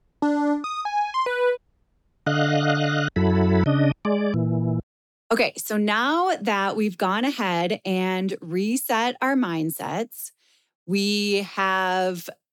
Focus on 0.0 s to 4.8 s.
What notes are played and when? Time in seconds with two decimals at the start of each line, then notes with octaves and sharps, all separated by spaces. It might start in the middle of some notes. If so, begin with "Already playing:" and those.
0.22 D4
0.64 D#6
0.85 G#5
1.14 C6
1.26 B4
2.27 D3 D#5 F5 F#6
3.16 F#2 F#3 E4 A4 B5
3.66 C#3 D4 D#5
4.05 G#3 D5
4.34 A#2 E3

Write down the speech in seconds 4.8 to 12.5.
Okay, so now that we've gone ahead and reset our mindsets, we have